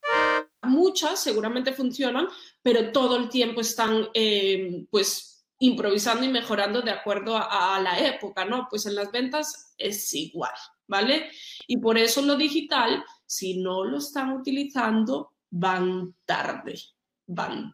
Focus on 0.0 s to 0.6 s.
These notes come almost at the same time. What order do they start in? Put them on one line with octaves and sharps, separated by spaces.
D5 A#4 C5 D#4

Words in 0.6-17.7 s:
Muchas seguramente funcionan, pero todo el tiempo están eh, pues improvisando y mejorando de acuerdo a, a, la época, ¿no? Pues en las ventas es igual, ¿vale? Y por eso lo digital, si no lo están utilizando, van tarde. Van